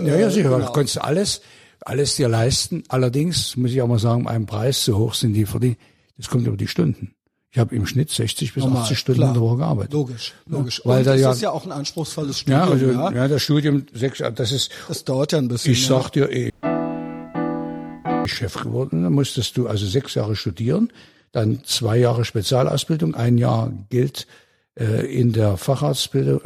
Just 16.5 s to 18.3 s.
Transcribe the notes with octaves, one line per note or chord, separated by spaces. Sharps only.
E3 B3 D4 E5
E3 B3 D4
E3 B3 D4 F#5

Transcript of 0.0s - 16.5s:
Ja, ja, sicher, genau. du konntest alles, alles dir leisten. Allerdings muss ich auch mal sagen, ein Preis, so hoch sind die verdient, das kommt über die Stunden. Ich habe im Schnitt 60 bis Normal, 80 Stunden klar. in der Woche gearbeitet. Logisch, logisch. Ja, weil Und da das ja, ist ja auch ein anspruchsvolles Studium. Ja, also, ja. ja das Studium sechs, das ist. Das dauert ja ein bisschen. Ich sag dir, ehe